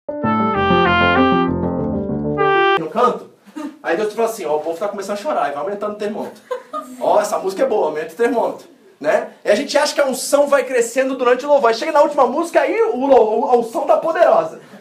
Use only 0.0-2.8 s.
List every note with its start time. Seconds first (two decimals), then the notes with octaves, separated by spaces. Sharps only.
0.09 D4
0.24 A2 A4
0.40 G3
0.55 F1 G4
0.70 F3
0.85 F1 F4
1.01 F2
1.16 C4 G4
1.32 F3
1.48 F1
1.63 F2
1.78 D2
1.93 G3
2.09 D2
2.24 D3
2.39 G4 A4
2.55 F4